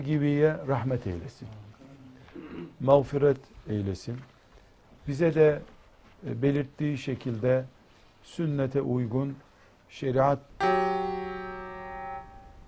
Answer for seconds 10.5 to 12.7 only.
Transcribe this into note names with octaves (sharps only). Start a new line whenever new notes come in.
F#3 G4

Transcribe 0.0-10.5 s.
gibiye rahmet eylesin. Mağfiret eylesin. Bize de e, belirttiği şekilde sünnete uygun şeriat